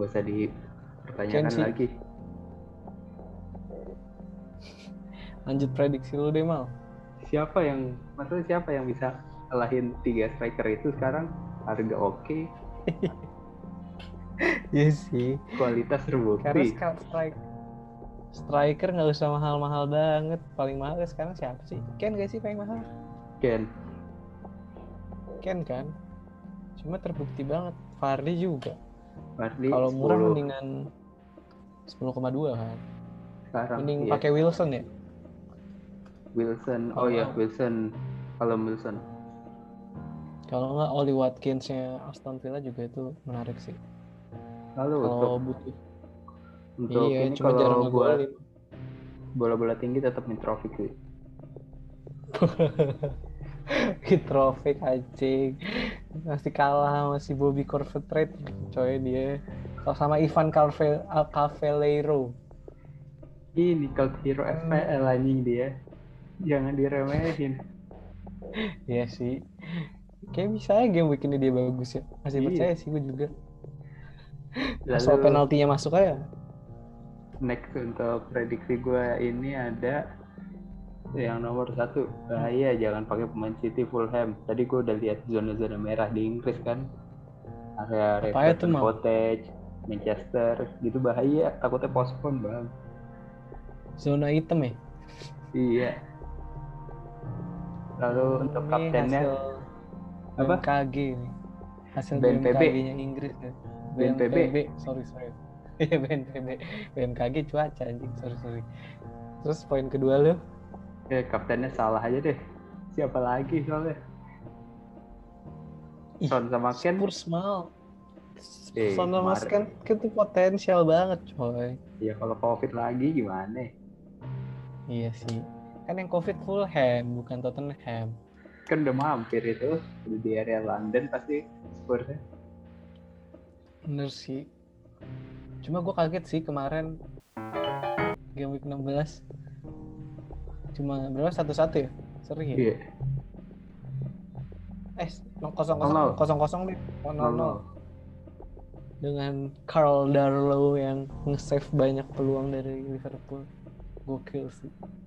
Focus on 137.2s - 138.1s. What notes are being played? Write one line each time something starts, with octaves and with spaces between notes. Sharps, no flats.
A2
A1 E4 G#4 D5
C#3 C#5 G#5 F#7
F4 D5 G5 G#5
F#1 C2 E3 G#4 D#5 C#7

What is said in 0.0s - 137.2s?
gak usah dipertanyakan Ken sih. lagi. Lanjut prediksi lu deh mal. Siapa yang maksudnya siapa yang bisa kalahin tiga striker itu sekarang harga oke, Iya sih. kualitas Karena terbukti. sekarang strike striker nggak usah mahal-mahal banget. Paling mahal sekarang siapa sih? Ken gak sih paling mahal? Ken, Ken kan. Cuma terbukti banget. Fardi juga. Vardy Kalau murah 10 mendingan 10,2 kan. sekarang. Mending iya. pakai Wilson ya. Wilson. Oh ya Oh. Wilson. Kalau Wilson. Kalau nggak Oli Watkins-nya Aston Villa juga itu menarik sih. Lalu untuk Kalau butuh. untuk iya, ini cuma jarang kalau buat bola-bola tinggi tetap Mitrovic sih. Mitrovic anjing masih kalah sama si Bobby Corvetrate coy dia kalau sama Ivan Cavaleiro Ini kalau hero FPL anjing dia. Jangan diremehin. Iya sih kayak bisa aja game week ini dia bagus ya masih Iya. percaya sih gue juga Lalu asal penaltinya masuk aja next untuk prediksi gue ini ada yang nomor satu bahaya jangan pakai pemain City Fulham. Tadi gue udah lihat zona-zona merah di Inggris kan. Area ya Mal? Cottage, Manchester, gitu bahaya. Takutnya postpone bang. zona hitam ya Iya. Lalu untuk kaptennya hasil Apa? BMKG nih hasil BNPB. BMKG-nya Inggris ya BNPB. sorry sorry Iya BNPB BMKG cuaca anjing sorry sorry terus poin kedua lu eh, kaptennya salah aja deh. Siapa lagi soalnya? Ih, Son sama Ken. Spurs mal Eh, Son sama Ken itu potensial banget coy Ya kalau covid lagi gimana? iya sih kan yang covid Fulham bukan Tottenham Kan udah mampir itu udah di area London pasti Spursnya. bener sih. Cuma gue kaget sih kemarin